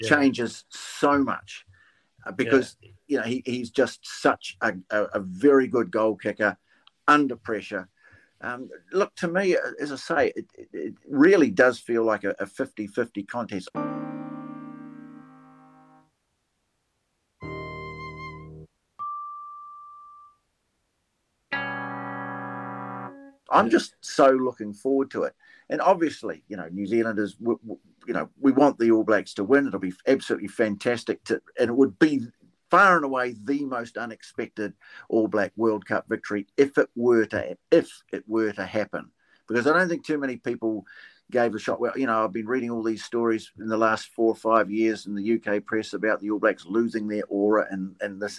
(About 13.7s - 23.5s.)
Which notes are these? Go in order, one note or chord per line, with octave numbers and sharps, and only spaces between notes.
D#3 A#3 C4 D4 D6
D#1 D#4 C6
D6
B2 G3 C#4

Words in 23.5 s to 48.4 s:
I'm just so looking forward to it. and obviously, you know, New Zealanders, you know, we want the All Blacks to win. It'll be absolutely fantastic to, and it would be far and away the most unexpected All Black World Cup victory if it were to if it were to happen. Because I don't think too many people gave a shot. Well, you know, I've been reading all these stories in the last four or five years in the UK press about the All Blacks losing their aura and and this